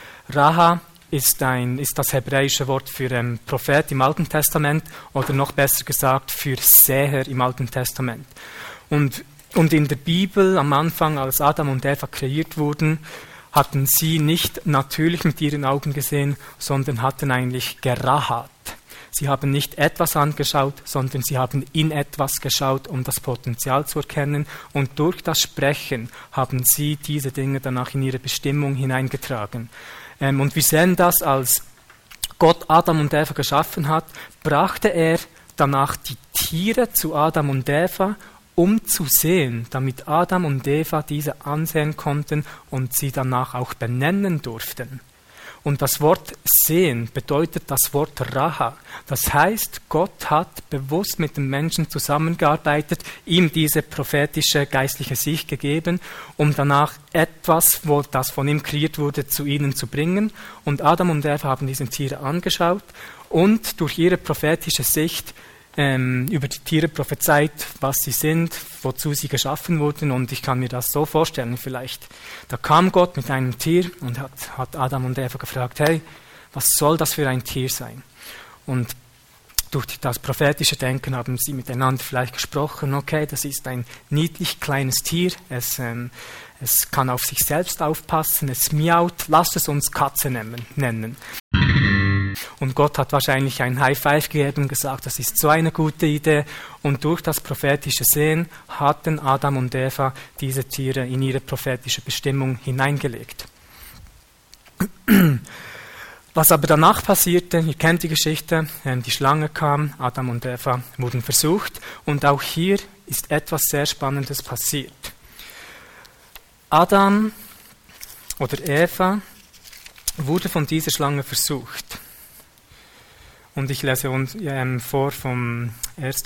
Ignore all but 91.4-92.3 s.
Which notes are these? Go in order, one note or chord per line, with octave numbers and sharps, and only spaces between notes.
F2
C#3
A2
C#3
G2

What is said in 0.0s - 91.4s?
Raha ist, ein, ist das hebräische Wort für ähm, Prophet im Alten Testament oder noch besser gesagt für Seher im Alten Testament. Und, und in der Bibel am Anfang, als Adam und Eva kreiert wurden, hatten sie nicht natürlich mit ihren Augen gesehen, sondern hatten eigentlich gerahat. Sie haben nicht etwas angeschaut, sondern sie haben in etwas geschaut, um das Potenzial zu erkennen. Und durch das Sprechen haben sie diese Dinge danach in ihre Bestimmung hineingetragen. Ähm, und wir sehen das, als Gott Adam und Eva geschaffen hat, brachte er danach die Tiere zu Adam und Eva, um zu sehen, damit Adam und Eva diese ansehen konnten und sie danach auch benennen durften. Und das Wort sehen bedeutet das Wort Raha. Das heißt, Gott hat bewusst mit dem Menschen zusammengearbeitet, ihm diese prophetische geistliche Sicht gegeben, um danach etwas, wo das von ihm kreiert wurde, zu ihnen zu bringen. Und Adam und Eva haben diese Tiere angeschaut und durch ihre prophetische Sicht ähm, über die Tiere prophezeit, was sie sind, wozu sie geschaffen wurden. Und ich kann mir das so vorstellen, vielleicht. Da kam Gott mit einem Tier und hat, hat Adam und Eva gefragt, hey, was soll das für ein Tier sein? Und durch das prophetische Denken haben sie miteinander vielleicht gesprochen, okay, das ist ein niedlich kleines Tier, es, ähm, es kann auf sich selbst aufpassen, es miaut, lasst es uns Katze nennen.